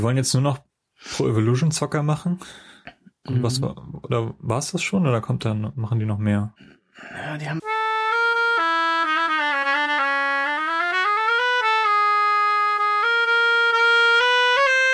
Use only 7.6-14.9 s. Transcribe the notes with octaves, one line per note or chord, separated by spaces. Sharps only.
A4
A#4
A#4
E4
D#4
E4
D#4
D4
C#4
C#4
D4
D4
C#4
D4
D#4
E4
F4
F#4
G#4
A4
A#4
B4
A4
G#4
G#4
A#4
A#4
A#4
B4
C#5
C5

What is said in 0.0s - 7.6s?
wollen jetzt nur noch Pro Evolution Soccer machen? Und mhm. was war, oder war es das schon oder kommt dann, machen die noch mehr? Ja, die haben